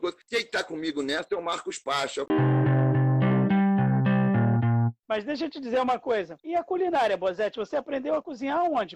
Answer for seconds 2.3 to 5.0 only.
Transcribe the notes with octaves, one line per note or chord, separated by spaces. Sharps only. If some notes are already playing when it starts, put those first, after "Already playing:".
Already playing: D#4 G4
C3
C3
C3
G3
G3
C3
G3
A#2
A#2